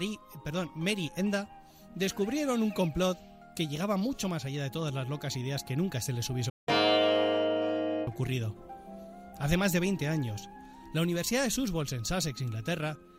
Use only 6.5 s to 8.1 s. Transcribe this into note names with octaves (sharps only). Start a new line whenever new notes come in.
G#2 A#3